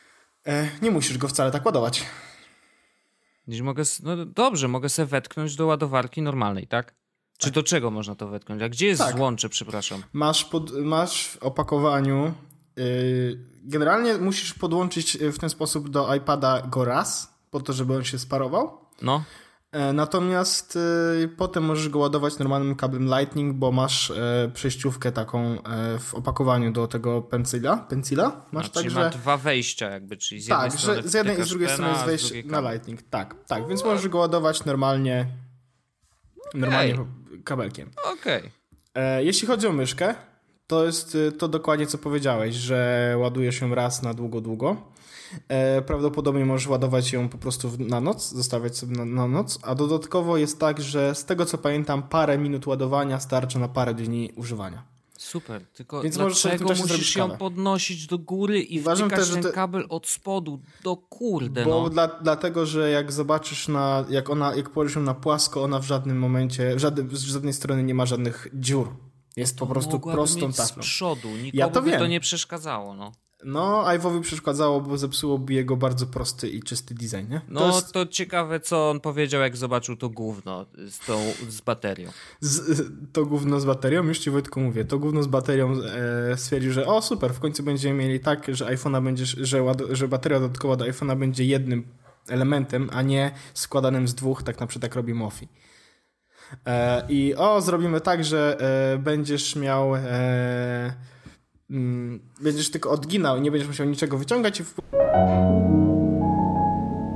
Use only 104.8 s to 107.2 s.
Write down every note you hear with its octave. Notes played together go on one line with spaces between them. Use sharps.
C#5
D#5
E5
F#2 F#5
F#2
A3
D#3
F#2
A3
F#2 G#5
G#5
F#2 A5
A3 G#5
A3
A3